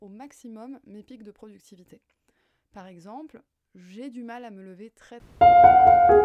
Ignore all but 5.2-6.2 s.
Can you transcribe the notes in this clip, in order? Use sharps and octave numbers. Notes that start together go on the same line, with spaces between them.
F5
F#5
F5
G#4